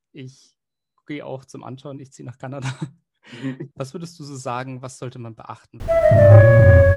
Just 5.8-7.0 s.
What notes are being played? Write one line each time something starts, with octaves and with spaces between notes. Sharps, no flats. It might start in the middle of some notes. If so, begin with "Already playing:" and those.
E5
D#5
G2
G#2 D5
A2 C#5
A#2
F#2
F2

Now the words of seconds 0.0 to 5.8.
ich gehe auch zum Anton, ich ziehe nach Kanada. Mhm. Was würdest du so sagen, was sollte man beachten?